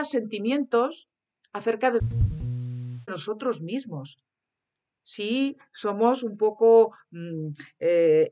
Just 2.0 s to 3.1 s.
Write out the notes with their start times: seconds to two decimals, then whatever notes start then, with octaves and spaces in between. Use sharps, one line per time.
2.01 A2
2.11 A#2
2.21 G2
2.30 D#3
2.40 B2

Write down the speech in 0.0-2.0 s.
sentimientos acerca de